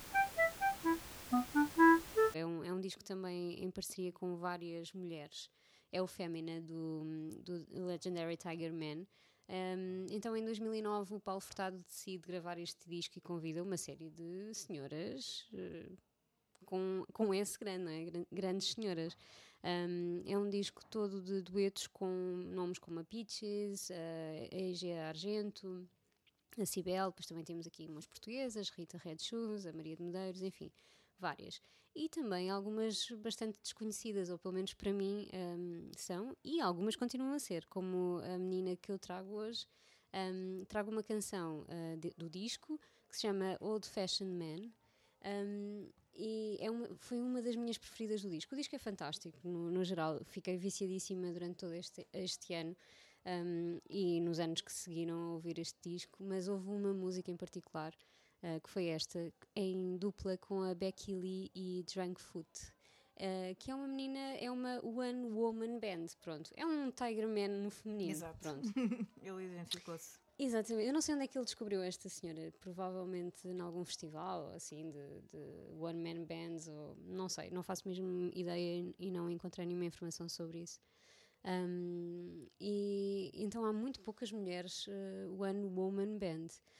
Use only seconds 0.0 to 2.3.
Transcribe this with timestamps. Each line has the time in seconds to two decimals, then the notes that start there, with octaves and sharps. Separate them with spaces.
0.14 G5
0.38 E5
0.61 G5
0.84 E4
1.32 B3
1.55 D4
1.78 E4
2.16 A4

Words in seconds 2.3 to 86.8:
É um, é um disco também em parceria com várias mulheres. É o Fémina do, do Legendary Tiger Man. Um, então, em 2009, o Paulo Furtado decide gravar este disco e convida uma série de senhoras eh, com, com esse grande, é? Gran- Grandes senhoras. Um, é um disco todo de duetos com nomes como a Peaches, a Asia Argento, a Cibel, depois também temos aqui umas portuguesas, Rita Red Shoes, a Maria de Medeiros, enfim, várias. E também algumas bastante desconhecidas, ou pelo menos para mim um, são, e algumas continuam a ser, como a menina que eu trago hoje. Um, trago uma canção uh, de, do disco que se chama Old Fashioned Man. Um, e é uma, foi uma das minhas preferidas do disco. O disco é fantástico, no, no geral. Fiquei viciadíssima durante todo este, este ano um, e nos anos que seguiram a ouvir este disco, mas houve uma música em particular uh, que foi esta, em dupla com a Becky Lee e Drunk Foot. Uh, que é uma menina, é uma one woman band, pronto. É um Tiger Man no feminino. Exato. Pronto. Ele identificou-se. Exatamente. Eu não sei onde é que ele descobriu esta senhora. Provavelmente em algum festival, assim, de, de one man bands, ou não sei, não faço mesmo ideia e não encontrei nenhuma informação sobre isso. Um, e então há muito poucas mulheres uh, one woman band.